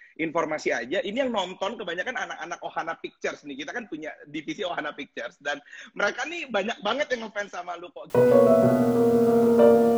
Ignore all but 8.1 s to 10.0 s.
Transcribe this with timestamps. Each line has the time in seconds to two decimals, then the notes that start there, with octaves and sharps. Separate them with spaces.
8.14 B2 B4
8.31 A#3 C#5
8.47 A#3 E5
8.62 B2
8.79 A#3
8.95 A#3
9.11 A#3
9.27 A#3
9.43 A#3
9.58 A#3 D5
9.74 A#3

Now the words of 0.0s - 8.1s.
informasi aja, ini yang nonton kebanyakan anak-anak Ohana Pictures nih. Kita kan punya divisi Ohana Pictures dan mereka nih banyak banget yang ngefans sama lu kok.